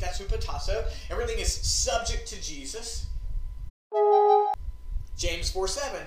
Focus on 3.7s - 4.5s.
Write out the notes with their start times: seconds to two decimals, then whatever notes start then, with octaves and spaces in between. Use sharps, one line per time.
3.94 G#4 E5
4.11 G5
4.28 G5